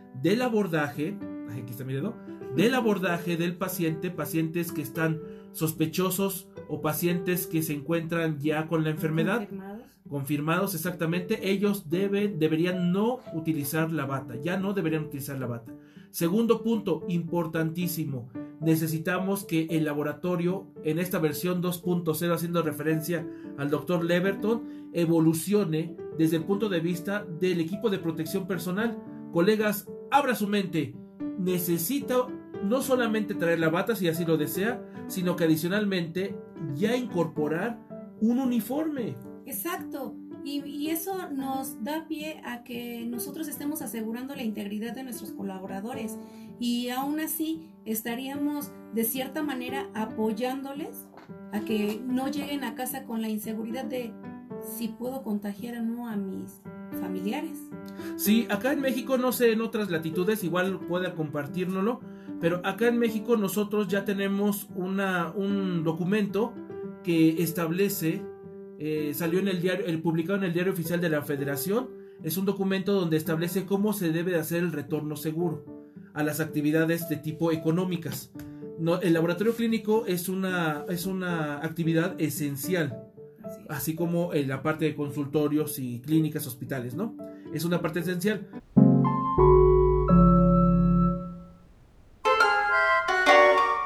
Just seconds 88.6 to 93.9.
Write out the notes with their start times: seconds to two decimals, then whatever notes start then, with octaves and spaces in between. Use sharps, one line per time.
88.76 C#3 F#3 G#3 A#3 C4
89.04 A5 C6
89.37 A1 D3 F#4 G#4 B5 C#6
90.08 G#1 C#3 F3 C#5 E6
92.25 A4 C5 C6
92.40 G#4 F6
92.70 E5 C6 G6
93.08 F#4 F#6
93.26 D4 F#4 A#4 C#5 C#6
93.58 D6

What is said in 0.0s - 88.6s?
del abordaje, aquí está mirando, del abordaje del paciente, pacientes que están sospechosos o pacientes que se encuentran ya con la enfermedad, confirmados, confirmados exactamente, ellos deben, deberían no utilizar la bata, ya no deberían utilizar la bata. Segundo punto, importantísimo, necesitamos que el laboratorio, en esta versión 2.0, haciendo referencia al doctor Leverton, evolucione desde el punto de vista del equipo de protección personal. Colegas, abra su mente. Necesita no solamente traer la bata si así lo desea, sino que adicionalmente ya incorporar un uniforme. Exacto. Y, eso nos da pie a que nosotros estemos asegurando la integridad de nuestros colaboradores y aún así estaríamos de cierta manera apoyándoles a que no lleguen a casa con la inseguridad de si puedo contagiar o no a mis familiares. Sí, acá en México, no sé, en otras latitudes, igual pueda compartirnoslo, pero acá en México nosotros ya tenemos una, un documento que establece, eh, salió en el diario, el publicado en el diario oficial de la Federación, es un documento donde establece cómo se debe de hacer el retorno seguro a las actividades de tipo económicas. El laboratorio clínico es una, es una actividad esencial así como en la parte de consultorios y clínicas, hospitales, ¿no? Es una parte esencial.